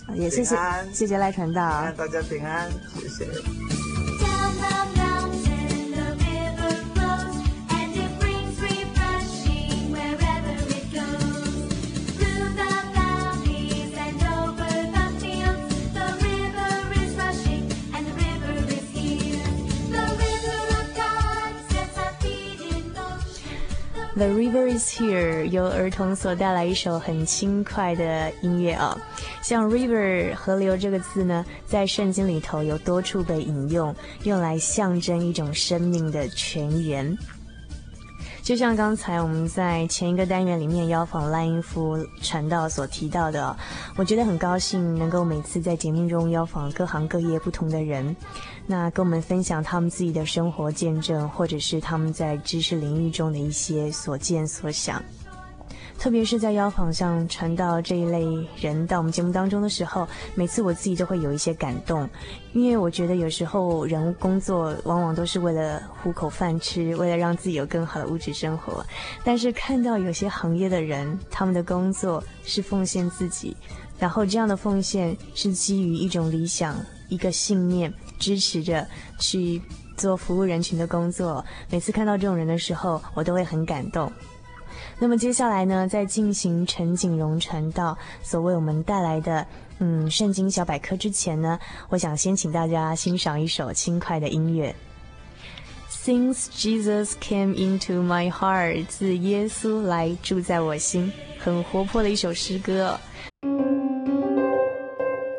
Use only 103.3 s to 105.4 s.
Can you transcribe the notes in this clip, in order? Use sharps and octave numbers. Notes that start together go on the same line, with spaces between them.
C#4
C4
C#4
G4
C5
C5
C5